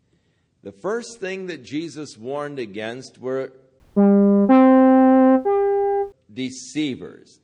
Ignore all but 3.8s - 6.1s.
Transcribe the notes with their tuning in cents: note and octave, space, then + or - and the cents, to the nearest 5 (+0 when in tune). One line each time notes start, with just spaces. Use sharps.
G3 +35
C4 +0
G4 +35